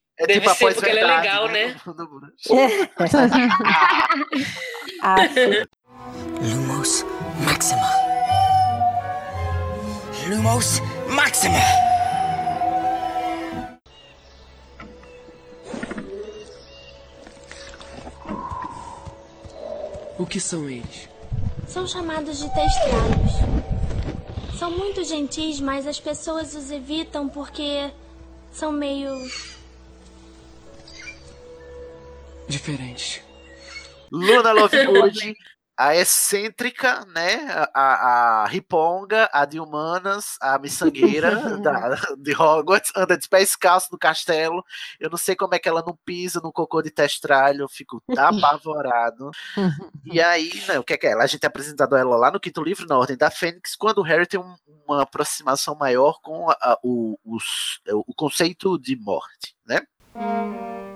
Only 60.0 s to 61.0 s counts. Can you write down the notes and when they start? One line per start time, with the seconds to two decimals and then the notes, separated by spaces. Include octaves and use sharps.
60.15 G#3 A#3
60.50 G3 A#3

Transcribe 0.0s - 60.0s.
É Deve tipo ser porque ela é legal, né? No bruxo. Aff. Lumos Maxima. Lumos Maxima. O que são eles? São chamados de testrados. São muito gentis, mas as pessoas os evitam porque são meio. Diferentes. Luna Lovegood, a excêntrica, né? A, a, riponga, a de humanas, a miçangueira da, de Hogwarts, anda de pés calços no castelo. Eu não sei como é que ela não pisa no cocô de testralho, eu fico apavorado. E aí, né, o que é que é? A gente é apresentado ela lá no quinto livro, na Ordem da Fênix, quando o Harry tem um- uma aproximação maior com a- a- o, os- o conceito de morte, né?